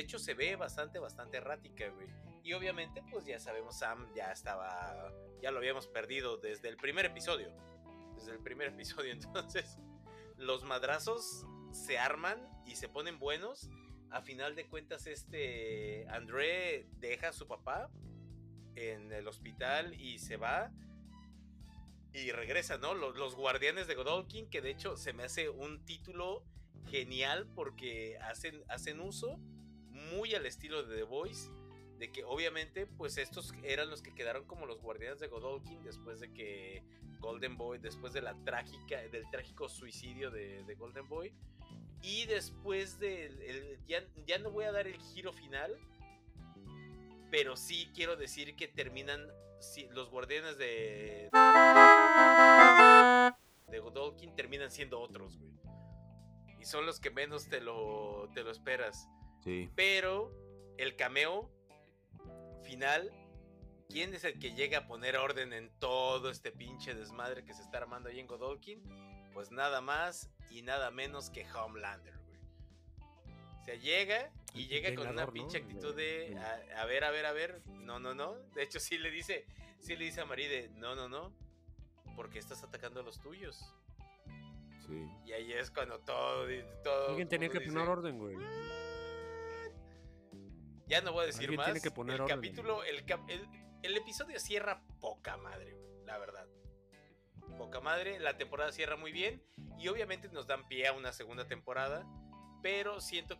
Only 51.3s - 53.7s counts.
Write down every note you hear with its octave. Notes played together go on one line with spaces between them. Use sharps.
C4 A4 A5
C4 E4 E5
E4 G#4 E5
D#4
C4
C4
B3 F4 F5
B3 A4 A5